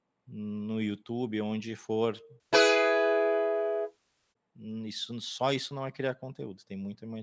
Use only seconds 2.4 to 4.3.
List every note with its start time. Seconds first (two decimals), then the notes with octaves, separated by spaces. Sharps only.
2.53 E4 G#4 B4